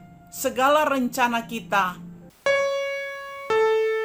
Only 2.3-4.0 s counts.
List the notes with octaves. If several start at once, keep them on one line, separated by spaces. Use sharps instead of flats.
C#5
A4